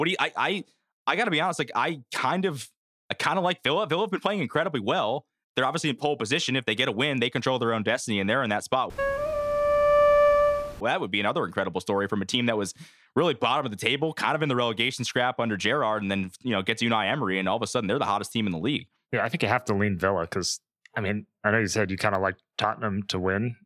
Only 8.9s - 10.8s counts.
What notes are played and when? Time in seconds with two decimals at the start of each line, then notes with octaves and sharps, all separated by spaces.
8.98 C#5
9.17 D5
9.26 D#5
9.33 D5